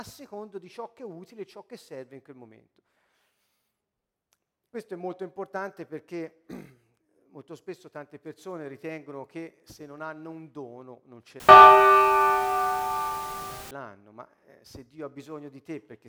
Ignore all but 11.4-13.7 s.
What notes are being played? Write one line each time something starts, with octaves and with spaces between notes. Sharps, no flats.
G4 D#5 F#5 A5 D6 F#6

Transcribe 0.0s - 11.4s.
secondo di ciò che è utile e ciò che serve in quel momento. Questo è molto importante perché molto spesso tante persone ritengono che se non hanno un dono non ce